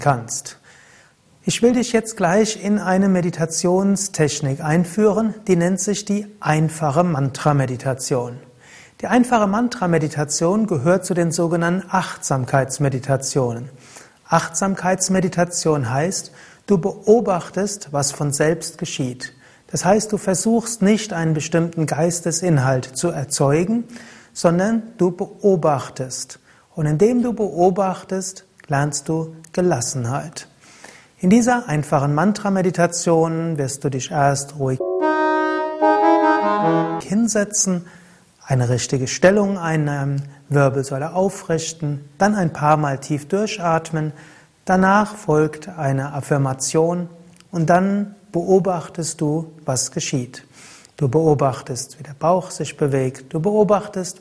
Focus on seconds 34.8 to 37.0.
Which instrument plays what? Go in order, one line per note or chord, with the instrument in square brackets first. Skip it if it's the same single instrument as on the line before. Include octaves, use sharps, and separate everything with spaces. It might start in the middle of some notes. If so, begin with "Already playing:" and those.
Already playing: [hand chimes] F#4 C#5 E5
[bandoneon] D#4
[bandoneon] D#4 [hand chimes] G#4 D#5 G#5
[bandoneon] E4
D#4
G#3
E3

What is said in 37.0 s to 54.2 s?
hinsetzen, eine richtige Stellung einnehmen, Wirbelsäule aufrichten, dann ein paar Mal tief durchatmen, danach folgt eine Affirmation und dann beobachtest du, was geschieht. Du beobachtest, wie der Bauch sich bewegt. Du beobachtest,